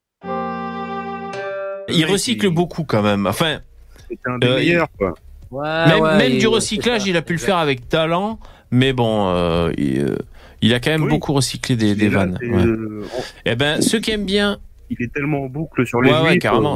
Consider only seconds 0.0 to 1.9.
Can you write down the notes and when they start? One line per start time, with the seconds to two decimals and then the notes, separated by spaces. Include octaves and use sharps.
0.23 F2 A#3 G4 C5
1.33 G3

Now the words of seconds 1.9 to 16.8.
le Il mec recycle beaucoup quand même. Enfin, C'est un des euh, meilleurs, quoi. Ouais, même, ouais, même il- du recyclage, il a pu le faire avec talent, mais bon, euh, il, euh, il a quand même Oui. beaucoup recyclé des, des là, vannes. euh, Eh ben, ceux qui aiment bien il est tellement en boucle sur les Ouais, carrément.